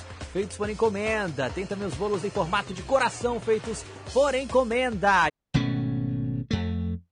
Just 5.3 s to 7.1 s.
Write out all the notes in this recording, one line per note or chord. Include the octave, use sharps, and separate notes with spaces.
G#1 B2 A3 C#4
F2 A3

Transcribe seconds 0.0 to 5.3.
feitos por encomenda. Tem também os bolos em formato de coração, feitos por encomenda.